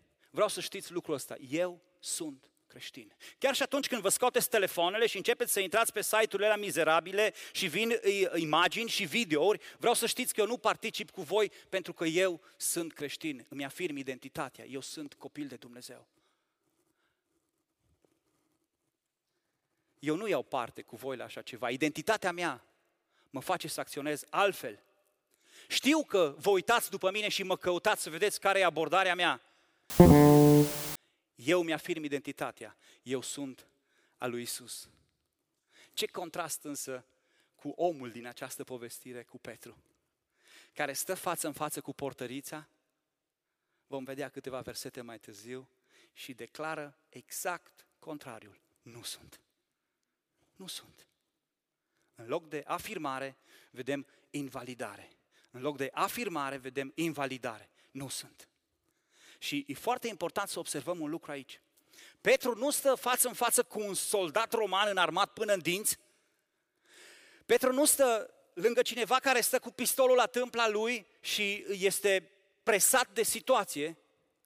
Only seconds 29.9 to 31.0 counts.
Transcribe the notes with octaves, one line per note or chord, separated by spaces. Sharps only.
F3
E2
D3